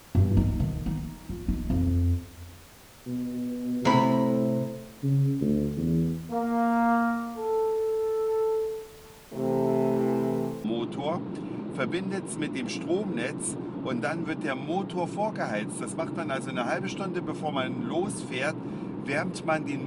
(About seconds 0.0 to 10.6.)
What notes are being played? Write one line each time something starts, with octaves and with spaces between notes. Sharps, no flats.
G2
D#4
D#3
D#4
F4
D#4
F2
B2
A2 C3 B5
C#3
D2
E2
A#3
A4
C3 E3 A3